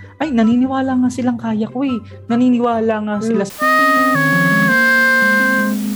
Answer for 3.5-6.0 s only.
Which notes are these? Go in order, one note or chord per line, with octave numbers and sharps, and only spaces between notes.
C4 D#5
C#4
C4
D#3 C#5
F3
G#3
A#3 C5
G#3
C4
G#3